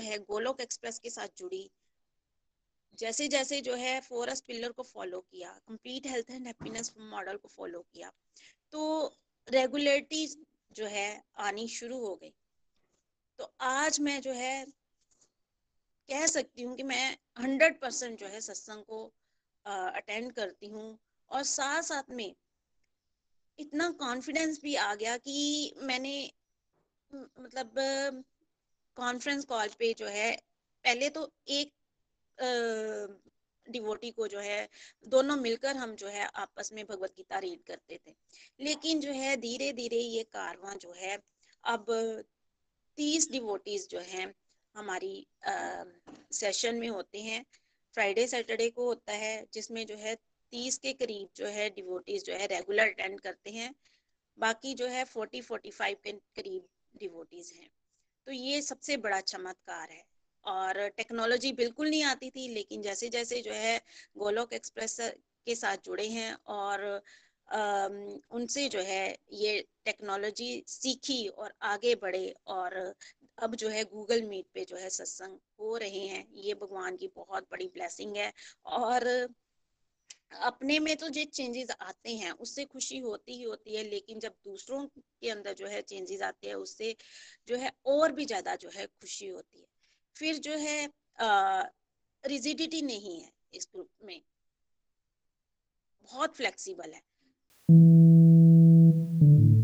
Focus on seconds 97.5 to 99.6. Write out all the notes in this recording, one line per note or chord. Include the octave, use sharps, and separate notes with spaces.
E3
D3
A2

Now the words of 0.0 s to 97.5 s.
है, गोलोक एक्सप्रेस के साथ जुड़ी। जैसे जैसे जो है फोरस पिलर को फॉलो किया complete health and happiness model को फॉलो किया तो रेगुलरिटी जो है, आनी शुरू हो गई। तो आज मैं जो है कह सकती हूँ कि मैं हंड्रेड परसेंट जो है सत्संग को अटेंड करती हूँ। और साथ साथ में इतना कॉन्फिडेंस भी आ गया कि मैंने मतलब कॉन्फ्रेंस कॉल पे जो है, पहले तो एक डिवोटी को जो है, दोनों मिलकर हम जो है आपस में भगवत गीता रीड करते थे। लेकिन जो है धीरे धीरे ये कारवां जो है, अब तीस डिवोटीज जो है हमारी सेशन में होते हैं। फ्राइडे सैटरडे को होता है, जिसमें जो है तीस के करीब जो है डिवोटीज जो है रेगुलर अटेंड करते हैं। बाकी जो है फोर्टी फोर्टी फाइव के करीब डिवोटीज हैं। तो ये सबसे बड़ा चमत्कार है। और टेक्नोलॉजी बिल्कुल नहीं आती थी, लेकिन जैसे जैसे जो है गोलोक एक्सप्रेस के साथ जुड़े हैं और उनसे जो है ये टेक्नोलॉजी सीखी और आगे बढ़े और अब जो है गूगल मीट पे जो है सत्संग हो रहे हैं। ये भगवान की बहुत बड़ी ब्लेसिंग है और अपने में तो जो चेंजेस आते हैं, उससे खुशी होती ही होती है, लेकिन जब दूसरों के अंदर जो है चेंजेस आते हैं, उससे जो है और भी ज़्यादा जो है खुशी होती है। फिर जो है रिजिडिटी नहीं है इस ग्रुप में। बहुत फ्लेक्सिबल है।